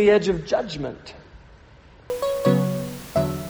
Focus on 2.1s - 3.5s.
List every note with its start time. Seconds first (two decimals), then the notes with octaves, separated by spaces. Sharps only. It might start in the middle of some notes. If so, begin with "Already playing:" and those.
Already playing: B4
2.22 C#5
2.45 C#3 F#3 B3 C#5
3.15 E2 D3 F#3 E5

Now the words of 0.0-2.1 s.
the edge of judgment.